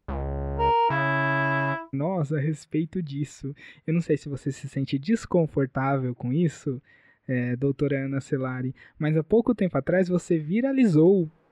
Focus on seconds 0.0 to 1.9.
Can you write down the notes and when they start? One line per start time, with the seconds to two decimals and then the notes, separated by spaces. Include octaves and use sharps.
0.08 C#2
0.59 A#4
0.90 C#3 E4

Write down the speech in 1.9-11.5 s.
nós a respeito disso. Eu não sei se você se sente desconfortável com isso, é, doutora Ana Celari, mas há pouco tempo atrás você viralizou